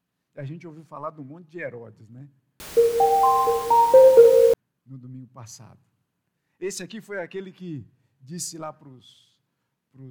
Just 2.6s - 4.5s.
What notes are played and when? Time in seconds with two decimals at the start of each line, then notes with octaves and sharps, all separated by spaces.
2.77 A#4
3.00 G5
3.23 C6
3.47 A#4
3.70 A#5
3.94 C5
4.17 A#4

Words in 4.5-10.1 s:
No domingo passado. Esse aqui foi aquele que disse lá para os